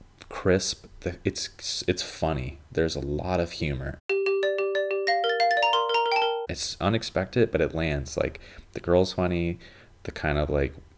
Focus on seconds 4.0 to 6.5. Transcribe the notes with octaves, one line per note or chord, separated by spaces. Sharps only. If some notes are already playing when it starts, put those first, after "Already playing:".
G4
G4
D5
G4
D5
G4
F5 A#6
A#4
A6
F5
A6
D5
A#5
A#4 C6
A#4 A#5
A#4
G5
A5
A#4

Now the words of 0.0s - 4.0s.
crisp. It's it's funny. There's a lot of humor.